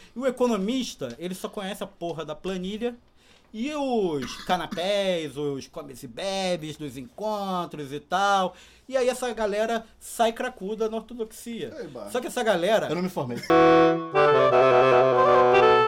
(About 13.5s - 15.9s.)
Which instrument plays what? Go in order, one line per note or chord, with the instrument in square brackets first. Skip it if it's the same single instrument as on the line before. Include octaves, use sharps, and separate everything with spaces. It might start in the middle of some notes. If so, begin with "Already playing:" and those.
Already playing: [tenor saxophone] E3 [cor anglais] F#4
[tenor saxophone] D3 [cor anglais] G4
[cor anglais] A4
[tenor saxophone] C3
[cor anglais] D5
[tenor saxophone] B2 [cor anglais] E5
[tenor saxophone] C3
B2
C3
B2
C3
B2
[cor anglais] C5
[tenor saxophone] B2 [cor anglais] D5
[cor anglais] C5
G4
A4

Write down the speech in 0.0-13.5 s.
E o economista, ele só conhece a porra da planilha e os canapés, os comes e bebes dos encontros e tal. E aí essa galera sai cracuda na ortodoxia. Ei. Só que essa galera, Eu não me formei.